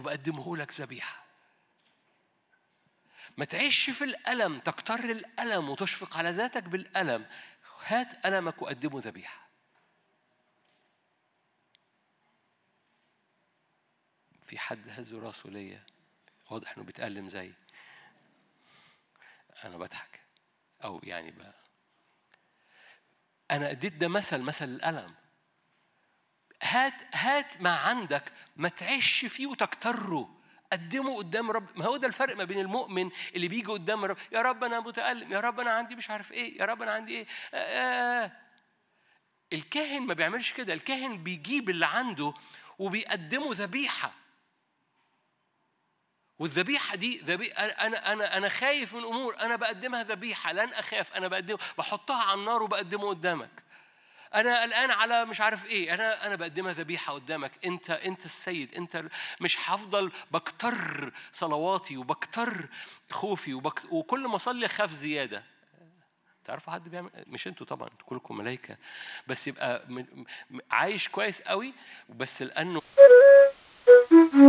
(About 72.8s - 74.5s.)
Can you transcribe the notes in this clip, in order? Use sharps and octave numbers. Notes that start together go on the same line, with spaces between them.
C#5
B4
C#5
B4
E4
C#4